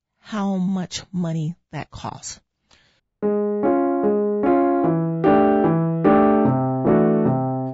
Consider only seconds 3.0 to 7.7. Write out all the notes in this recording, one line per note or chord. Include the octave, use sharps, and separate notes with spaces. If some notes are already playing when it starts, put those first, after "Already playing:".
G#3
C#4 F4
G#3
C#4 F4
E3
A3 D4 G4
E3
A3 D4 G4
C3
E3 A3 D4 F#4
C3